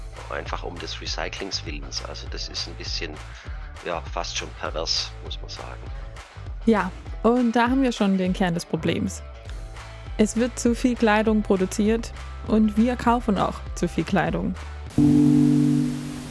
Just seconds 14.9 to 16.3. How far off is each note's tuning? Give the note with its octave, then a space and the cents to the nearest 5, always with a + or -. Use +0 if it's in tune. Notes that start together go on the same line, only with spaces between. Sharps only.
D3 +0 B3 +0 D4 +0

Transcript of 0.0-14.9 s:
Einfach um des Recyclings Willens. Also das ist ein bisschen, ja, fast schon pervers, muss man sagen. Ja, und da haben wir schon den Kern des Problems. Es wird zu viel Kleidung produziert und wir kaufen auch zu viel Kleidung.